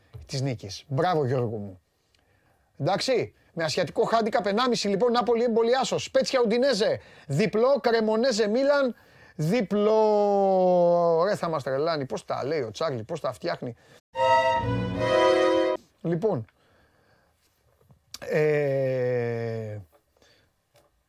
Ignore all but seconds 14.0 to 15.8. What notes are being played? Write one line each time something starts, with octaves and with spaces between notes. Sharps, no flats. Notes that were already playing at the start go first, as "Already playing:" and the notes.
C5 E5 A#5
A#1 F#2 B4
E4 F#4 B4 C5 D#5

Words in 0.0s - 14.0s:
της νίκης. Μπράβο Γιώργο μου. Εντάξει, με ασιατικό handicap 1,5 λοιπόν Νάπολη Εμπολιάσο. Σπέτσια Ουντινέζε. Διπλό Κρεμονέζε Μίλαν. Διπλό. Ρε θα μας τρελάνει. Πώς τα λέει ο Τσάρλι, πώς τα φτιάχνει.